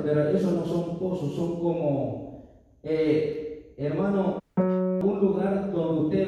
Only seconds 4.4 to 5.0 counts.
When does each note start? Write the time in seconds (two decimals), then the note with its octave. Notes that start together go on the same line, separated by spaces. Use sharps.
4.57 F#3